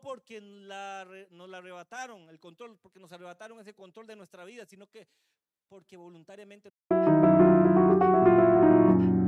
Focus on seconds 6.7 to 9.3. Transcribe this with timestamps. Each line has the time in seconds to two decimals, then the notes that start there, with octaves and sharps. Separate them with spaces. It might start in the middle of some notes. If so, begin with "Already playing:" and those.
6.90 F#3 E4
7.07 D#3 D#4
7.23 F#2 E4
7.39 F#3 F4
7.56 F#3
7.65 E4
7.73 F#2 F#4
7.89 F#3 G4
8.01 F#3 F#4
8.14 E4
8.22 A#2 F4
8.38 F#3 E4
8.55 F#3
8.63 D#4
8.71 A#2
8.87 F#2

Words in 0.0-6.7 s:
porque nos la arrebataron, el control, porque nos arrebataron ese control de nuestra vida, sino que porque voluntariamente